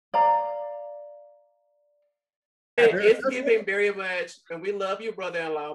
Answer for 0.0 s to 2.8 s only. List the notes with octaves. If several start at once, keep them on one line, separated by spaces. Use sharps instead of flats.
D5 F5 A#5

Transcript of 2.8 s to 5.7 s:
out. it's giving very much, and we love you, brother-in-law.